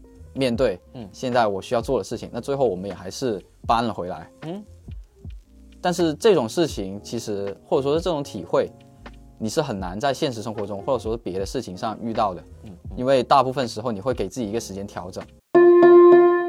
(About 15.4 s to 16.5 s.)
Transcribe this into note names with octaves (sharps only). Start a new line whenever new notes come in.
F4
F4
F4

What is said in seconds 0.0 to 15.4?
面对，嗯。现在我需要做的事情，那最后我们也还是扳了回来，嗯，但是这种事情其实或者说是这种体会。你是很难在现实生活中，或者说是别的事情上遇到的，嗯因为大部分时候你会给自己一个时间调整，